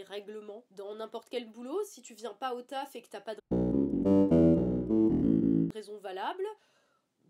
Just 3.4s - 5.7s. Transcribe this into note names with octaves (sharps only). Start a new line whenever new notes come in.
B1
C#2
F#1
G2
E2
B1
A2
E1
A1
A1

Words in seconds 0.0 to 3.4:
règlements. Dans n'importe quel boulot, si tu viens pas au taf et que t'as pas de